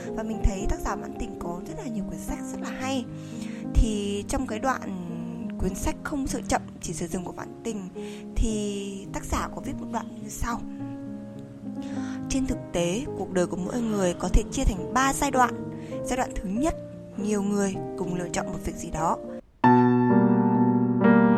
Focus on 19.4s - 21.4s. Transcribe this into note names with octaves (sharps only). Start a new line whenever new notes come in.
B2 A5
G3 A#3
B2
G3 A#3